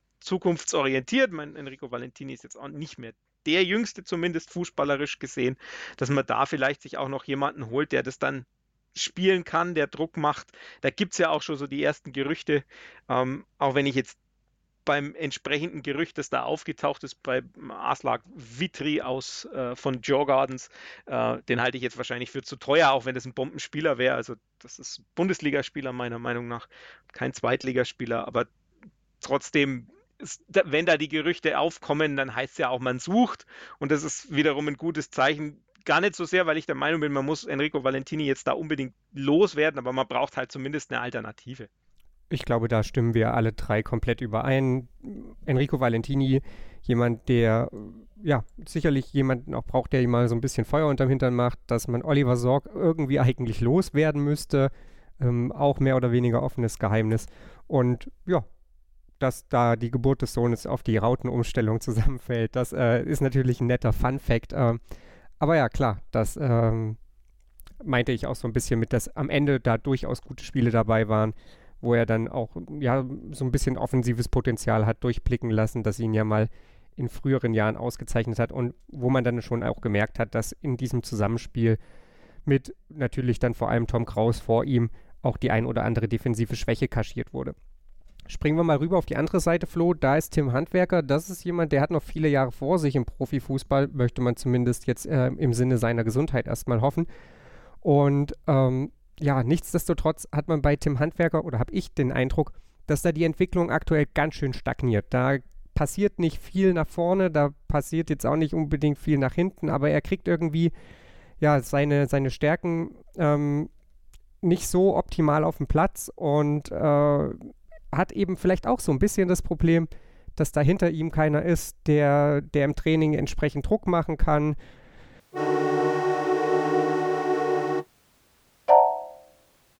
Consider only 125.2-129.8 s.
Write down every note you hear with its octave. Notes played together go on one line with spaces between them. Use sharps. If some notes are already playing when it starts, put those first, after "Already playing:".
D3 D#3 F#4
C5 D5 E5 F#5 A5 A#5